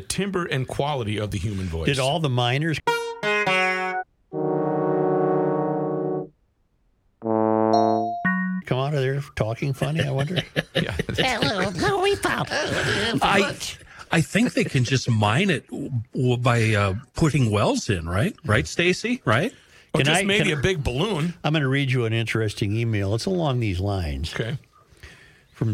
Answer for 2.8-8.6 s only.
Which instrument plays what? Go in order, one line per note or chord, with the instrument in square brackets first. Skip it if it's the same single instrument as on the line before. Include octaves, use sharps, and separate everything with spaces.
[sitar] A#4
G#3
F#3
[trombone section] D3 D#3 F#3 F#4
[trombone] A2
[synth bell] F5
F#3 A#6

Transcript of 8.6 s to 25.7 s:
come out of there talking funny? I wonder. Yeah. no, we found. I, I think they can just mine it by uh, putting wells in, right? Right, Stacy? Right? Can just I- maybe can- a big balloon. I'm going to read you an interesting email. It's along these lines. Okay. from